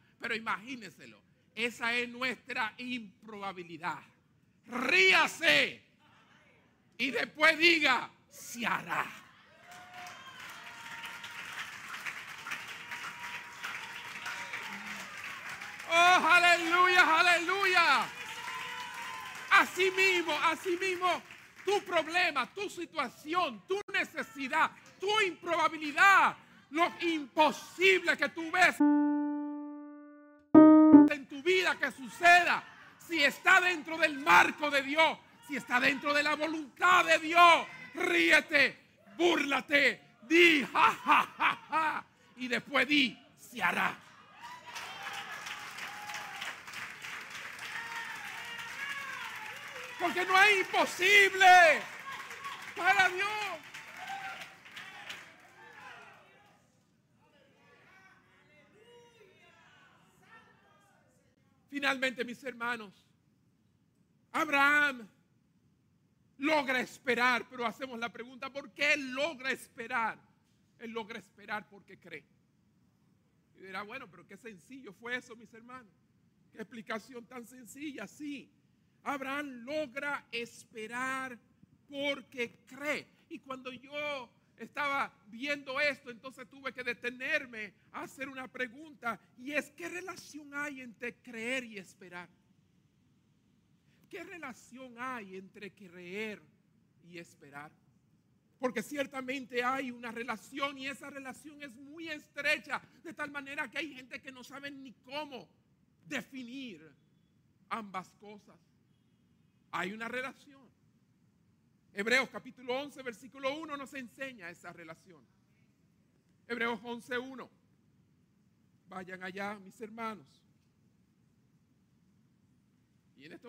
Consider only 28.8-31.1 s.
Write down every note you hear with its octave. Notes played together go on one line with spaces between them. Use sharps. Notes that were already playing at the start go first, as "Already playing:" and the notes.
Already playing: D4
D#4
D4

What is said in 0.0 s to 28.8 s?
pero imagíneselo esa es nuestra improbabilidad. Ríase y después diga, se hará. Oh, aleluya, aleluya. Así mismo, así mismo, tu problema, tu situación, tu necesidad, tu improbabilidad Lo imposible que tú ves